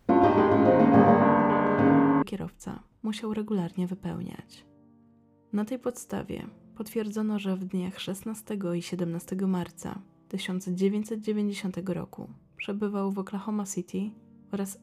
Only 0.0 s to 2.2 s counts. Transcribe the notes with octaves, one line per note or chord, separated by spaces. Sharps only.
G2 C#4 F4
D#4 G4
G#3 D#4 G4
C#4 F4
D#3 C4 D#4
A#3 C#4
G1 G3 A#3
G3 A#3
G2
G#3
D#3 A#3 C#4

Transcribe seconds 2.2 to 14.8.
kierowca musiał regularnie wypełniać. Na tej podstawie potwierdzono, że w dniach 16 i 17 marca 1990 roku przebywał w Oklahoma City oraz